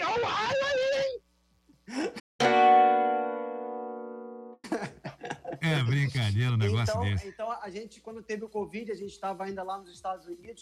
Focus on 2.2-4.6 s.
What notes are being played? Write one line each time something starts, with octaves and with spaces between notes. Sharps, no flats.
A#3 B3 D4 F#4